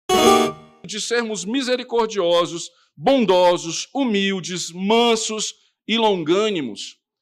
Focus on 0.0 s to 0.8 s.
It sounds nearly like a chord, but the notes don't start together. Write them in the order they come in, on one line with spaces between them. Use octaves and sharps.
F#4 A3 D#4 A#3 G4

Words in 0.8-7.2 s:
de sermos misericordiosos, bondosos, humildes, mansos e longânimos,